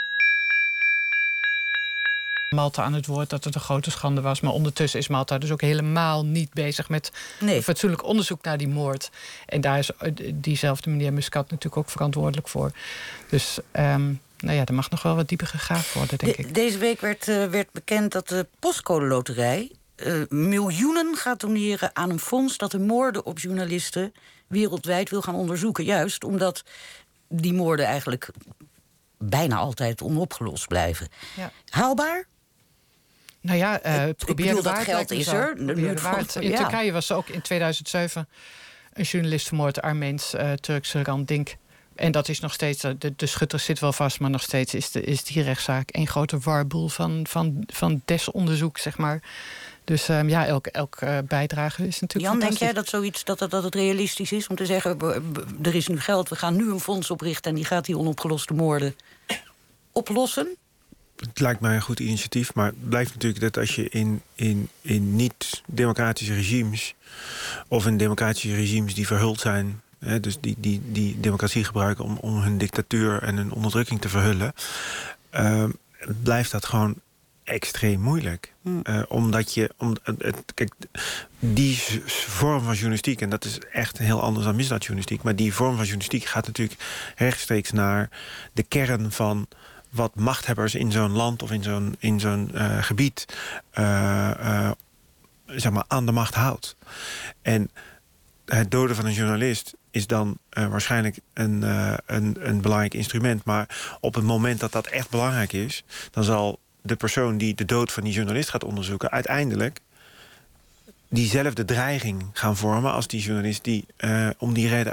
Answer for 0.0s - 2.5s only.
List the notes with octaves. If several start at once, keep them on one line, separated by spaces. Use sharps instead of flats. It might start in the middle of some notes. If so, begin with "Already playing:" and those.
Already playing: G#6
D7
G#6
D7
G#6
G#6
G#6
G#6
G#6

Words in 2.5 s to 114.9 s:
Malta aan het woord dat het een grote schande was. Maar ondertussen is Malta dus ook helemaal niet bezig met Nee. fatsoenlijk onderzoek naar die moord. En daar is diezelfde meneer Muscat natuurlijk ook verantwoordelijk voor. Dus ehm, nou ja, er mag nog wel wat dieper gegraven worden, denk De- ik. Deze week werd, eh, werd bekend dat de postcode loterij eh, miljoenen gaat doneren aan een fonds dat de moorden op journalisten wereldwijd wil gaan onderzoeken. Juist omdat die moorden eigenlijk bijna altijd onopgelost blijven. Ja. Haalbaar? Nou ja, eh Ik probeer bedoel, de dat geld is er. Het waard. In ja. Turkije was er ook in 2007 een journalist vermoord, Armeens uh, Turkse Randink. En dat is nog steeds, eh, de, de schutter zit wel vast, maar nog steeds is, de, is die rechtszaak een grote warboel van, van, van desonderzoek, zeg maar. Dus um, ja, elke elk, uh, bijdrage is natuurlijk. Jan, denk jij dat zoiets dat, dat, dat het realistisch is om te zeggen: er is nu geld, we gaan nu een fonds oprichten en die gaat die onopgeloste moorden oplossen? Het lijkt mij een goed initiatief, maar het blijft natuurlijk dat als je in, in, in niet-democratische regimes of in democratische regimes die verhuld zijn, dus die, die, die democratie gebruiken om, om hun dictatuur en hun onderdrukking te verhullen, uh, blijft dat gewoon extreem moeilijk. Hmm. Uh, omdat je, om, het, kijk, die vorm van journalistiek, en dat is echt heel anders dan misdaadjournalistiek, maar die vorm van journalistiek gaat natuurlijk rechtstreeks naar de kern van wat machthebbers in zo'n land of in zo'n in zo'n uh, gebied uh, zeg maar aan de macht houdt. En het doden van een journalist is dan waarschijnlijk een, een, een belangrijk instrument. Maar op het moment dat dat echt belangrijk is, dan zal de persoon die de dood van die journalist gaat onderzoeken, uiteindelijk diezelfde dreiging gaan vormen als die journalist die uh, om die reden